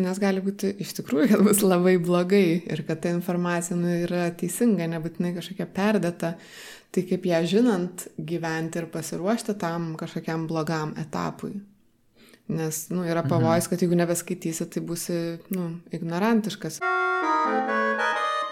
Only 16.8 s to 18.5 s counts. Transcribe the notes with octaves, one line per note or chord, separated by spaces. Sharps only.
F#4 F5
D#4 E4 A#4
A3 C4
A3 B4 C#5
A#4 B4 D#5 G#5 A5
D5 D#5 C6 D#6